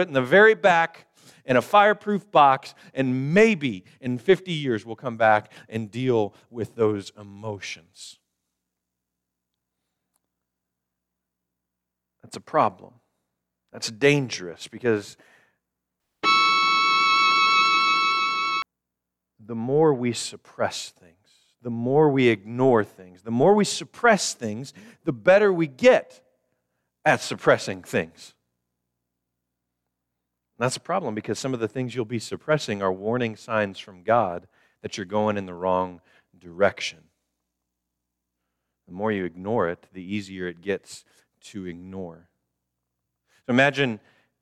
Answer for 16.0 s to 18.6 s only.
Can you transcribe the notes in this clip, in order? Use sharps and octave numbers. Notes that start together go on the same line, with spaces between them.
C#6 E6